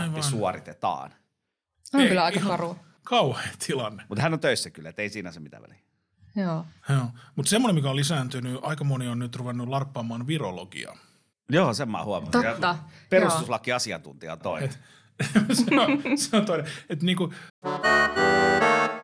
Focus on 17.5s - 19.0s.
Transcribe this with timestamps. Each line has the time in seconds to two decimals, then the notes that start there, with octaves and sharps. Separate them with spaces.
17.64 D3 F#3
17.83 D2 A3 F#4 D#5 F#6
18.16 E2 G2 G4 F#6
18.60 D#3 A3 A#3 A4 C#5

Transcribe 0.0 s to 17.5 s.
larppi suoritetaan. On Ei, kyllä aika ihan karu. Kauhea tilanne. Mutta hän on töissä kyllä, että ei siinä se mitään väliä. Joo. Joo. Mutta semmoinen, mikä on lisääntynyt, aika moni on nyt ruvennut larppaamaan virologiaa. Joo, sen mä oon huomannut. Totta, Ja Perustuslakiasiantuntija on toinen. se, on, se on toinen, että niinku,